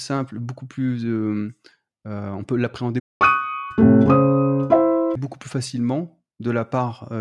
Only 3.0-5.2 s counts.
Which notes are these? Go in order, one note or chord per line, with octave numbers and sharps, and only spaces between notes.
C#6 D#6 F#6 D#7
A2 C3 A3
C#3 C5 D#6
E4 C5 E5